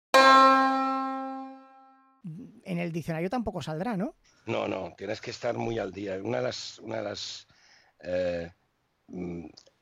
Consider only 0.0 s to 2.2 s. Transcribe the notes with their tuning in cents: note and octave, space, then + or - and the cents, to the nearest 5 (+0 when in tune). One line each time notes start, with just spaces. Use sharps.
C4 +30